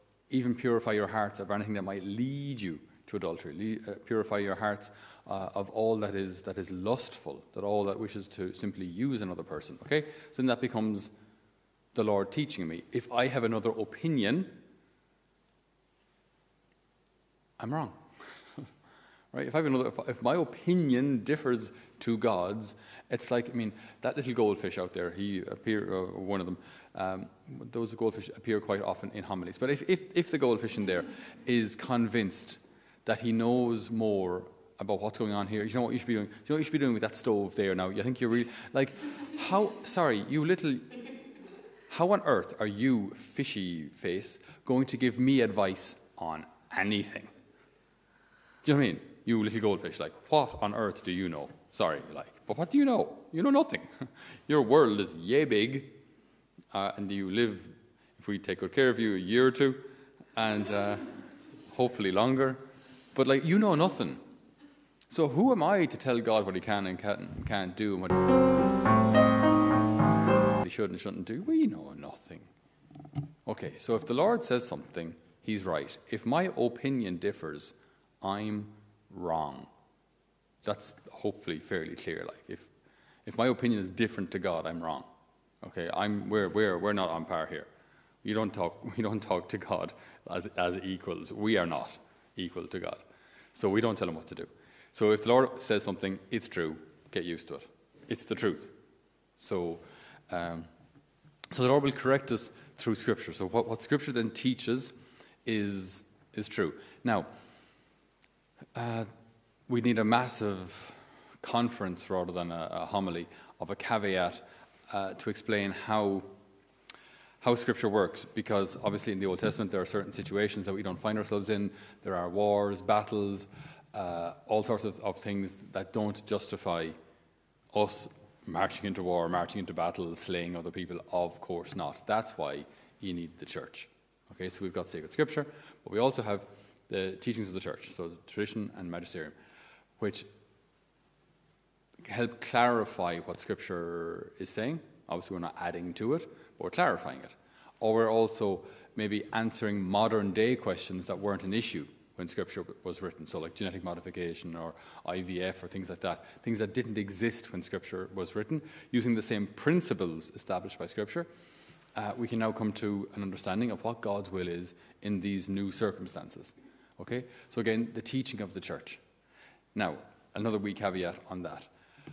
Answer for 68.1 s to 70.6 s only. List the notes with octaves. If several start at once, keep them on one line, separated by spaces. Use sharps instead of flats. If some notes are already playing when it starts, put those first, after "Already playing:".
Already playing: F#1 F#3
C4
G3
A2
C4 D#5
D#4
A2
A1
G3 C5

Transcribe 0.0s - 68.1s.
even purify your hearts of anything that might lead you to adultery. Le- uh, purify your hearts uh, of all that is that is lustful, that all that wishes to simply use another person. Okay, so then that becomes the Lord teaching me. If I have another opinion, I'm wrong. right? If I have another, if my opinion differs to God's, it's like I mean that little goldfish out there. He appear uh, one of them. Um, those goldfish appear quite often in homilies. But if, if if the goldfish in there is convinced that he knows more about what's going on here. You know what you should be doing? Do you know what you should be doing with that stove there now? You think you're really like how? Sorry, you little how on earth are you, fishy face, going to give me advice on anything? Do you know what I mean? You little goldfish, like, what on earth do you know? Sorry, like, but what do you know? You know nothing. Your world is yay big, uh, and you live, if we take good care of you, a year or two, and uh, hopefully longer. But, like, you know nothing. So, who am I to tell God what he can and can't, do and what